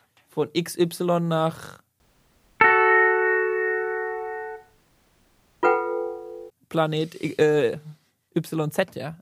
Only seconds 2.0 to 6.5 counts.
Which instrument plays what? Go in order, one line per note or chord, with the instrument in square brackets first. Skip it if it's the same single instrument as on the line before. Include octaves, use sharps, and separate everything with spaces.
[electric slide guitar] F#4 A4
[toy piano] F4 A4 B4 F#5 G5